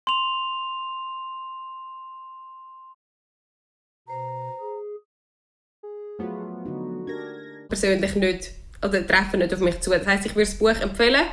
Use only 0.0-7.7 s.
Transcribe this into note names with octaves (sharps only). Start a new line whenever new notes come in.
C6 F7
B2 B4 C5 A#5
G#4
G#4
F3 F#3 A3 B3 F4 F#4
D3 D#4 F#4
D4 G4 A#4 G#6 A#6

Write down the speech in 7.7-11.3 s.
persönlich nicht oder treffen nicht auf mich zu. Das heisst, ich würde das Buch empfehlen.